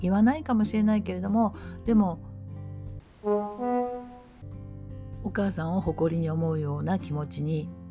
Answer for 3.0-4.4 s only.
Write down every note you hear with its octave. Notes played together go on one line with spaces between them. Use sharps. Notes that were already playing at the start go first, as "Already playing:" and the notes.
G#3
B3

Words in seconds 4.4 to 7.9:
お母さんを誇りに思うような気持ちに